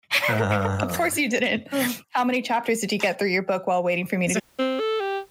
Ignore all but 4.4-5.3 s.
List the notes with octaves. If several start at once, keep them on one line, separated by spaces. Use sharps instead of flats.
C4
A4
G4